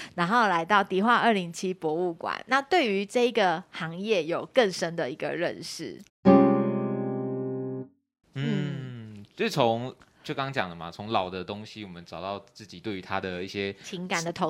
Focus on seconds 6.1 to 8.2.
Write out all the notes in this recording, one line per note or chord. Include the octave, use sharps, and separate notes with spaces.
C3 G3 G#3 C#4 F4 G4